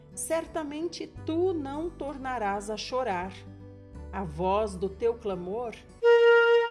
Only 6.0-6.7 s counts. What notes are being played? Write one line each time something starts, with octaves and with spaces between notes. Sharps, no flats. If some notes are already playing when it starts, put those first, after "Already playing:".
A#4